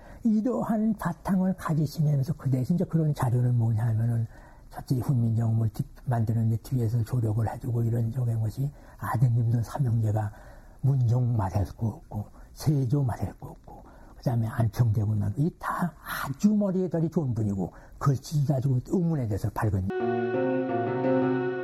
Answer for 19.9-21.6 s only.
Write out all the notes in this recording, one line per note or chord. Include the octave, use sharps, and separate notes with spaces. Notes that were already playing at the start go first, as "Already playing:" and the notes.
Already playing: F#4
A#2 A#3
C3 C4
A#2 A#3 F#4
C3 C4
C3 C4
C3 C4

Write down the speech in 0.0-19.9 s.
이러한 바탕을 가지시면서 그 대신 이제 그런 자료는 뭐냐 하면은 첫째 훈민정음을 만드는 데 뒤에서 조력을 해주고 이런 적인 것이 아드님도 삼형제가 문종 말했고 없고 세조 말했고 없고 그 다음에 안평대군 말 이다 아주 머리에 달이 좋은 분이고 글씨 가지고 의문에 대해서 밝은